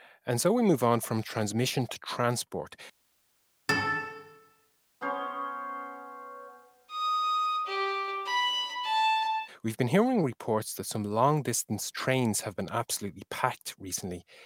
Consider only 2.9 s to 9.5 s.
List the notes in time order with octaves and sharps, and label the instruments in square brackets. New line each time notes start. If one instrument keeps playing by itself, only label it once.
[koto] A4
[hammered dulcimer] B3 C#4 C5 C#5
[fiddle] D#6
G4
B5
A5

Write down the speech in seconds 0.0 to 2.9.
And so we move on from transmission to transport.